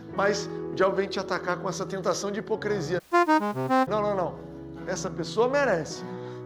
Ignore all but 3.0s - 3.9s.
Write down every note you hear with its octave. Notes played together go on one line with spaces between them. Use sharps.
F4
D#4
G#3
C3
C4